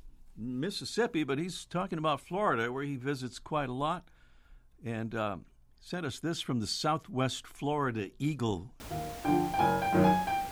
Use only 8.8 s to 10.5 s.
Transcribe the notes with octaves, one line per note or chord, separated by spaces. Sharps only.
D#2 F5
D3 F3 G5
G5
F#1 G#5
G5
F#2 D#3 F#3
G#5
G5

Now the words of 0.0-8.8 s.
Mississippi, but he's talking about Florida, where he visits quite a lot, and uh, sent us this from the Southwest Florida Eagle